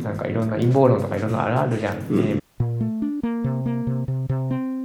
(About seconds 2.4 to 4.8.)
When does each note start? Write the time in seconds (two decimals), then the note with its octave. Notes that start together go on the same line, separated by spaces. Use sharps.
2.60 A#2
2.80 A3
3.02 D4
3.23 A#3
3.44 C3
3.66 A#3
3.87 C3
4.08 C3
4.29 C3
4.51 C4